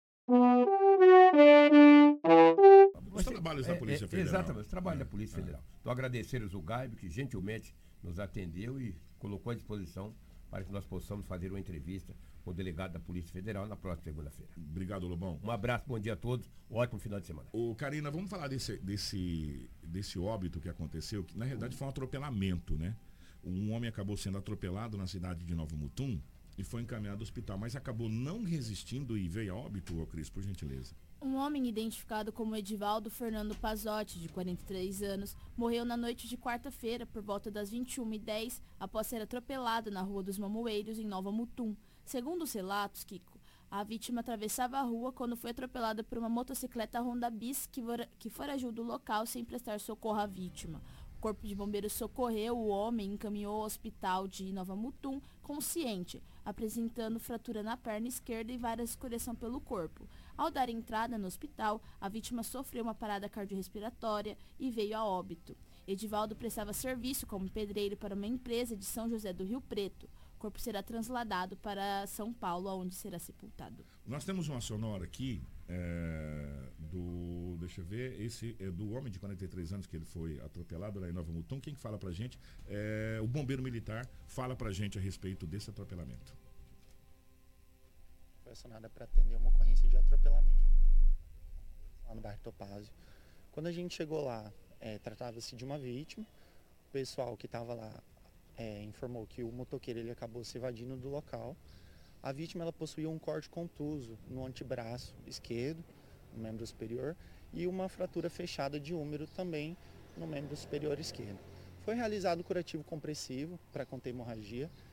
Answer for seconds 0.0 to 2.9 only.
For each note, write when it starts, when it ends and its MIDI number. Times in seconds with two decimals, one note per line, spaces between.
0.29 0.61 59
0.65 0.94 67
0.97 1.28 66
1.33 1.64 62
1.70 2.08 62
2.25 2.49 52
2.58 2.82 67